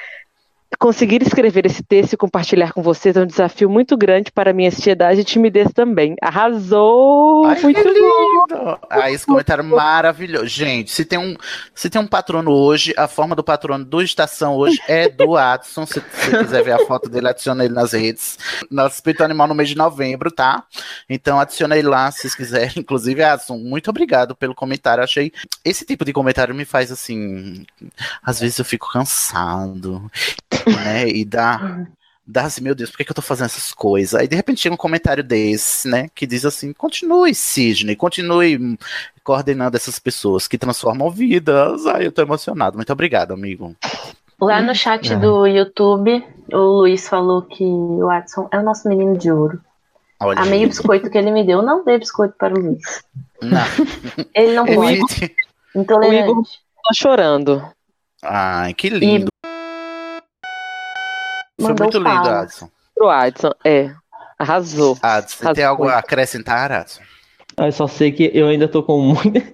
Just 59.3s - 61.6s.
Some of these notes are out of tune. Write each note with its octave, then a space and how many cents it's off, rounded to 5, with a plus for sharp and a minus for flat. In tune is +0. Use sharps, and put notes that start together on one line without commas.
E4 +0
F#5 +15
F#5 +35